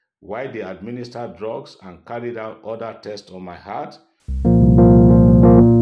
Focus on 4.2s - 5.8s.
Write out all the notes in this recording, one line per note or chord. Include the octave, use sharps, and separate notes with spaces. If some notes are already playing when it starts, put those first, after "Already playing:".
C2
A#2 F3 A#3
C2
A#2 F3 A#3
C2
A#2 F3 A#3
C2
A#2 F3 A#3
A#2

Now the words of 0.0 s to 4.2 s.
While they administered drugs and carried out other tests on my heart,